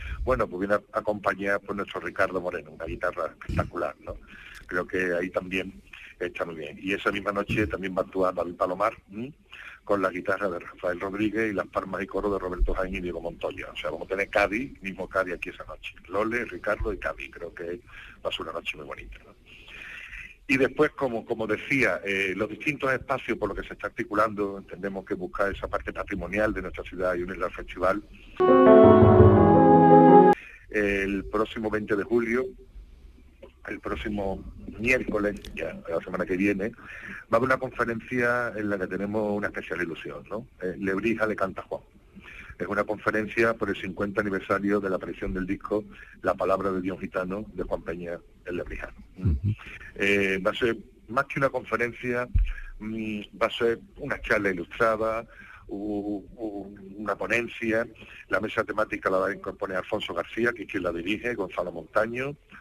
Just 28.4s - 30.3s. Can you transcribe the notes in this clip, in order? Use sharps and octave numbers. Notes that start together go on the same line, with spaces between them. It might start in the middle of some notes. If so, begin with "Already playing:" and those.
Already playing: F#4
C4
A3
G#2 F#4
G#1
G#1
E3 G#4
C4
E3
C4
F#3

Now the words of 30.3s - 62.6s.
el próximo 20 de julio el próximo miércoles, ya la semana que viene, va a haber una conferencia en la que tenemos una especial ilusión, ¿no? Eh, Lebrija de Canta Juan. Es una conferencia por el 50 aniversario de la aparición del disco La Palabra de Dios Gitano de Juan Peña, el Lebrijano. Eh, va a ser más que una conferencia, mm, va a ser una charla ilustrada, una ponencia, la mesa temática la va a incorporar Alfonso García, que es quien la dirige, Gonzalo Montaño,